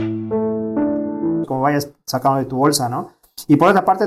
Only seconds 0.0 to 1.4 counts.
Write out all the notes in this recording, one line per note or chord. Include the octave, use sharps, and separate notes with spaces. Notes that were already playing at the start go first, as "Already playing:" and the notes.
Already playing: A2
A3
D4
E3